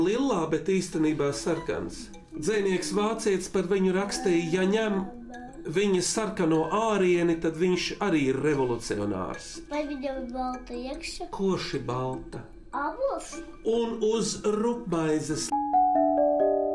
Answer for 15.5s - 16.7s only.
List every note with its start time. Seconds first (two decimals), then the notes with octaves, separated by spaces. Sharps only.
15.51 D4 G#5
15.73 F#5
15.95 D4 E5
16.18 D5
16.40 G4 D#5